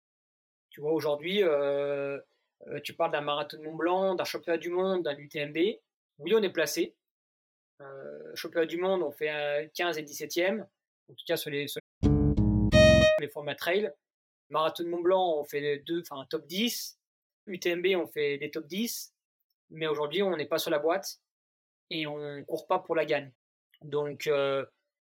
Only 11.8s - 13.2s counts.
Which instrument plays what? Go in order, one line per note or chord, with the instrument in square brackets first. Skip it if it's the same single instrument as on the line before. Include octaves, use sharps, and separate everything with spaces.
[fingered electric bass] G1 C#2 D3
A#1 G#2
[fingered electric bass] C2 F2 A2 [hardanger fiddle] D#5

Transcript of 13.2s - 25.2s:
les formats trail. Marathon de Mont Blanc, on fait deux, enfin top 10. UTMB, on fait des top 10. Mais aujourd'hui, on n'est pas sur la boîte et on court pas pour la gagne. Donc, euh,